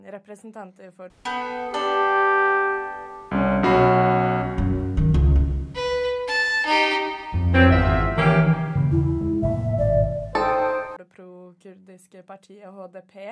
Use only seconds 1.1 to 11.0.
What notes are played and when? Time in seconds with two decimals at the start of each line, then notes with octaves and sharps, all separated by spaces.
1.25 B3 A4 G5
1.74 B3 D4 G4 A4
3.31 C2 C#4
3.63 B1 C#4 F#4 F#5 B5 C7
4.58 F#2
4.97 D#3
5.14 C#2
5.36 E4
5.75 B4
6.28 A5
6.66 D#4 G4
7.34 F2
7.53 E3 F#3 C4
7.71 G#1 E2 F4 E5
8.17 D#3 E3 A#3 C#4 G4
8.75 C#3 E3 A#3
8.92 E2 C#3 E4
9.21 G#3
9.42 F1 A2 A#3 E5
9.78 G#1 B2 D5
10.35 D#4 A4 C5 G5 A5 D#6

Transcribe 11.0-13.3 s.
det pro-kurdiske partiet HDP